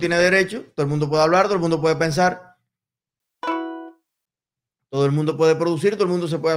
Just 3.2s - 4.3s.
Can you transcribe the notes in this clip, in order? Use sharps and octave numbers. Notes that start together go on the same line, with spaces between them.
E4 F#4 B4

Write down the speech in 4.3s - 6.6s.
todo el mundo puede producir, todo el mundo se puede